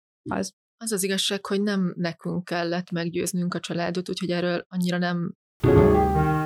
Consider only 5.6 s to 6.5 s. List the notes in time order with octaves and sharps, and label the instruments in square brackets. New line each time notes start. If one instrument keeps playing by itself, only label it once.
[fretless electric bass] G2 B2 [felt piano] D3 F3 C#4 [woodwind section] F#4 G#4
[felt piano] G#1 [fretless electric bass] D2 C3 G3
[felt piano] G4
[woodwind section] D#3